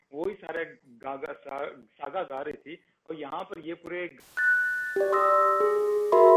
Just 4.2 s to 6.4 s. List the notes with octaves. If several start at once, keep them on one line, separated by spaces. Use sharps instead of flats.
F#6 A6
G4 D5
C6 D#6 E6 A#6
G#4
F#4 A#4 E5 B5 C6